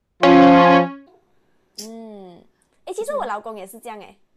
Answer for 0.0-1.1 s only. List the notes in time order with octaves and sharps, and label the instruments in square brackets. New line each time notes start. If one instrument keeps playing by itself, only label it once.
[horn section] F3 F4 [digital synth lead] C#4